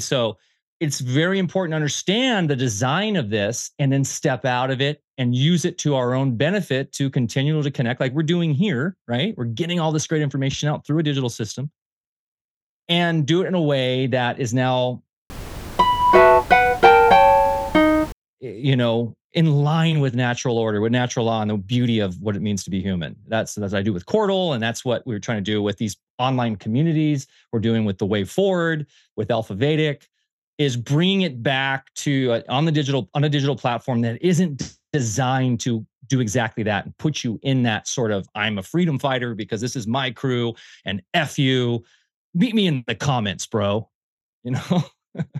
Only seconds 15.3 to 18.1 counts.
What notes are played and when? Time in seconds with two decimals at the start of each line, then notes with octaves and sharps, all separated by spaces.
15.79 B5
16.13 F#4 B4 E5 A5
16.51 B4 F#5
16.83 A#4 G5 A5
17.11 C#5 G5 A5
17.75 D#4